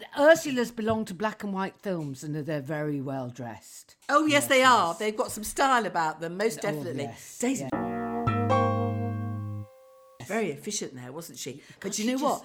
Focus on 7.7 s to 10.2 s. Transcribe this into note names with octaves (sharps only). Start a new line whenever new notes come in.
B1 A#3
G#2 E6
C5 G5 C#6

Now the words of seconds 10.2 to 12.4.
was very efficient there, wasn't she? Oh, but God, you know what?